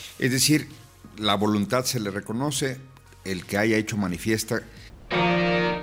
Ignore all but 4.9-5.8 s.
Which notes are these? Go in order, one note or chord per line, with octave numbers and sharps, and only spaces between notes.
D#3 F3 A#3 D#4 D5 C#7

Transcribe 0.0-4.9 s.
Es decir, la voluntad se le reconoce, el que haya hecho manifiesta